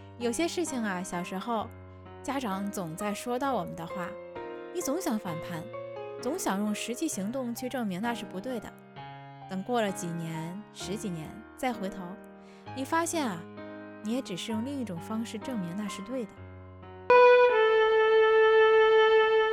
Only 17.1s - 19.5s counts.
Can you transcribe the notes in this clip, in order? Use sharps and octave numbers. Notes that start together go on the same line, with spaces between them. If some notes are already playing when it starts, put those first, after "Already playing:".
Already playing: B4
A4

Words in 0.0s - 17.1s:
有些事情啊，小时候家长总在说到我们的话，你总想反叛，总想用实际行动去证明那是不对的。等过了几年、十几年，再回头，你发现啊，你也只是用另一种方式证明那是对的。